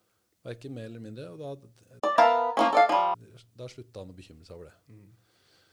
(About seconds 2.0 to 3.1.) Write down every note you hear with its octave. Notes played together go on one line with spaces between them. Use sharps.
D5
B3 A#4 E5 F5 A5
F3 A#3 C#4
A4 D5 F5
F3 G3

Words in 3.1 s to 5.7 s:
da slutta han å bekymre seg over det.